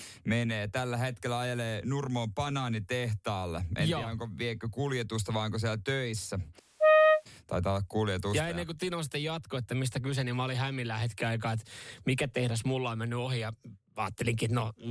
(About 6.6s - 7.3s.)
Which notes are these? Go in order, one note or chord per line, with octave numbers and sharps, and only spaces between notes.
D#5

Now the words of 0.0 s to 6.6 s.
menee. Tällä hetkellä ajelee Nurmoon banaanitehtaalle. En Joo. tiedä, onko viekö kuljetusta vai onko siellä töissä.